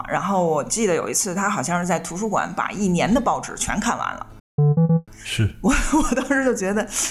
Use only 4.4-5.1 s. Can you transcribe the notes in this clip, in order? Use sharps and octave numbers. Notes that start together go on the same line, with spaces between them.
D3
E3
E3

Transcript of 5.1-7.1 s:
是， 我我当时就觉得